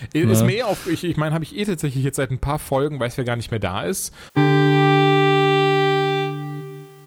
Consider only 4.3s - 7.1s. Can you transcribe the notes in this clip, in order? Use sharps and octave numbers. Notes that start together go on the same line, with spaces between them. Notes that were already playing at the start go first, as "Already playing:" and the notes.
D3 G4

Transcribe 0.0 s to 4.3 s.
Ist mir eh auf, ich, ich meine, habe ich eh tatsächlich jetzt seit ein paar Folgen, weiß wer gar nicht mehr da ist.